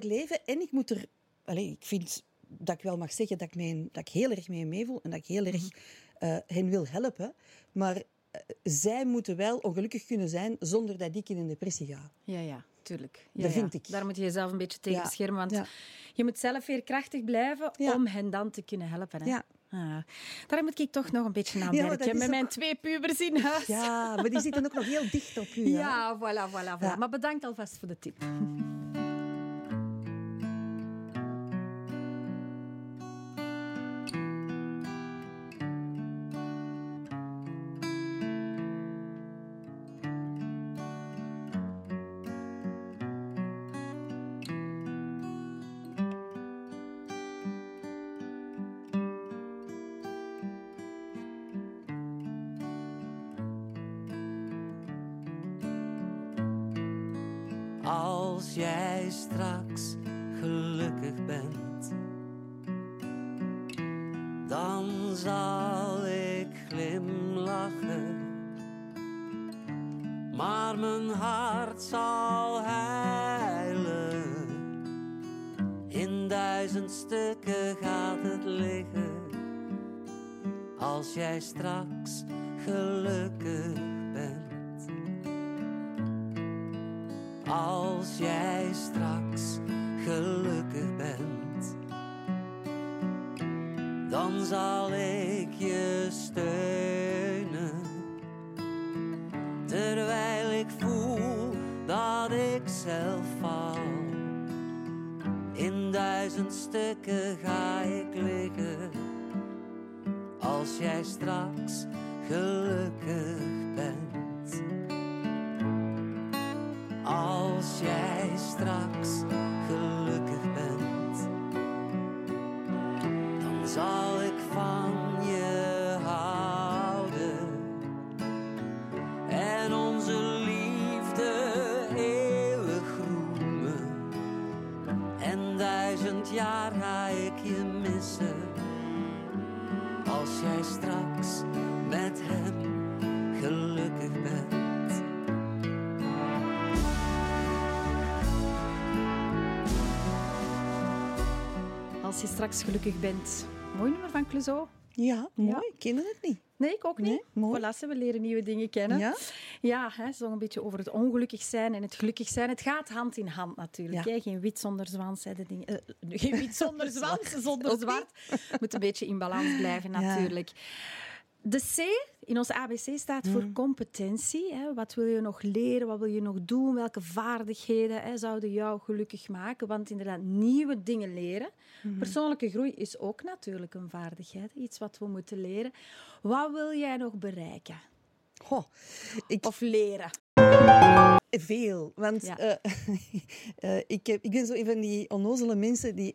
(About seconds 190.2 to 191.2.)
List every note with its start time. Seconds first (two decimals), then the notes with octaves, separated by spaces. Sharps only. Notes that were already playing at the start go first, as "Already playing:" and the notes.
190.37 A2 C5
190.52 C#5
190.60 A2
190.68 G5
190.82 F#3 G#5
190.97 D6